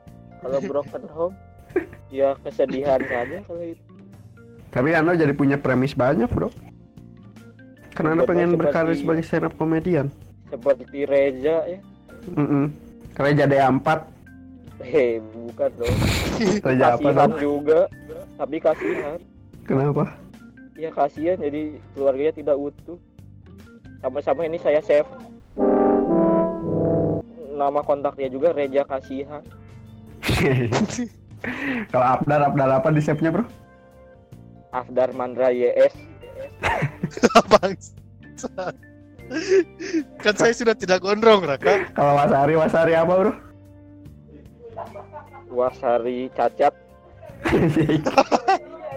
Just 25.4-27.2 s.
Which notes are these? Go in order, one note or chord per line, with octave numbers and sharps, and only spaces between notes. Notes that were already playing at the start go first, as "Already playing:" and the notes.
G#3 B3 C4 D4 G4
E3 F#3 G#3 A3 E4
D#2 G#2 D3 E3